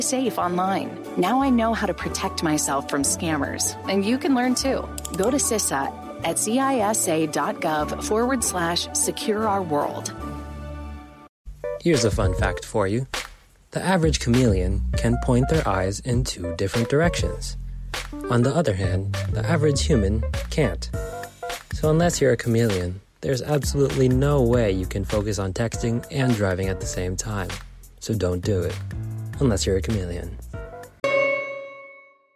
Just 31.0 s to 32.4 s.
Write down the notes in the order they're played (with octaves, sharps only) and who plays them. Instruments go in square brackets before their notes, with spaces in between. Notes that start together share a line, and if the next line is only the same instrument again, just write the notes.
[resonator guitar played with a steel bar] C#5